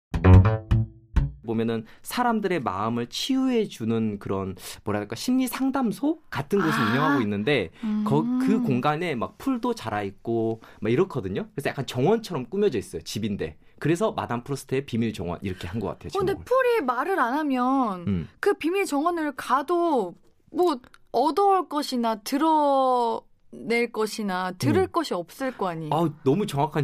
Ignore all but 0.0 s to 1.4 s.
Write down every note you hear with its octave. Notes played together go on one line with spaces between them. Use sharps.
E2
F#2
G#2
A2
A2
C#3